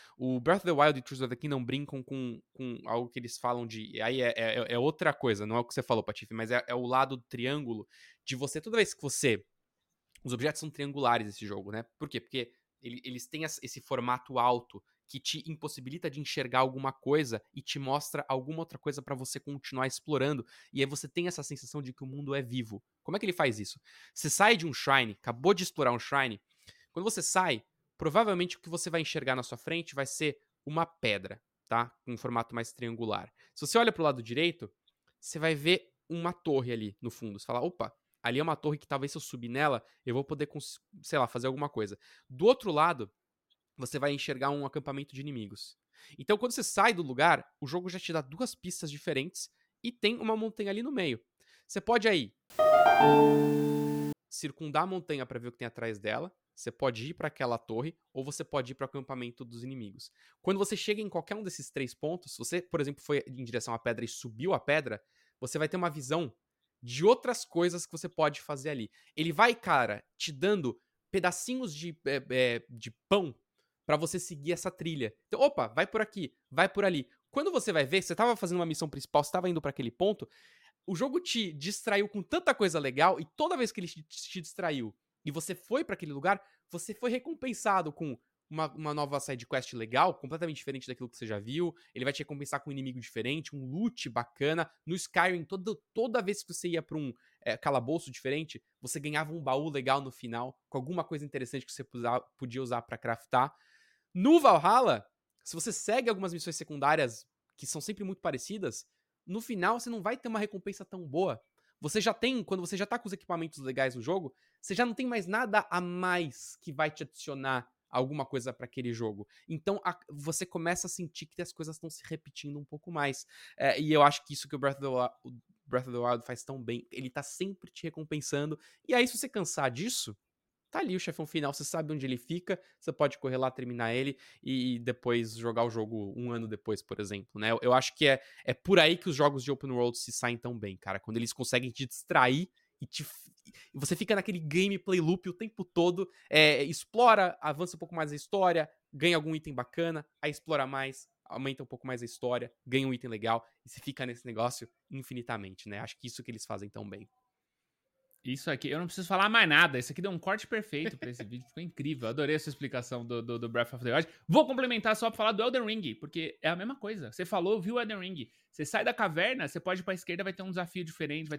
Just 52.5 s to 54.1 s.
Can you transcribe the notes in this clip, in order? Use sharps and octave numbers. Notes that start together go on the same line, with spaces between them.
D#5
F5
G5
D3 A3 A5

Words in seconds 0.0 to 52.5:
O Breath of the Wild e Tears of the Kingdom brincam com, com algo que eles falam de. Aí é, é, é outra coisa, não é o que você falou, Patife, mas é, é, o lado do triângulo de você. Toda vez que você. Os objetos são triangulares nesse jogo, né? Por quê? Porque ele, eles têm esse formato alto que te impossibilita de enxergar alguma coisa e te mostra alguma outra coisa para você continuar explorando. E aí você tem essa sensação de que o mundo é vivo. Como é que ele faz isso? Você sai de um shrine, acabou de explorar um shrine quando você sai, provavelmente o que você vai enxergar na sua frente vai ser uma pedra, tá? Com um formato mais triangular. Se você olha para o lado direito, você vai ver uma torre ali no fundo. Você fala, opa, ali é uma torre que talvez se eu subir nela, eu vou poder, sei lá, fazer alguma coisa. Do outro lado, você vai enxergar um acampamento de inimigos. Então, quando você sai do lugar, o jogo já te dá duas pistas diferentes e tem uma montanha ali no meio. Você pode aí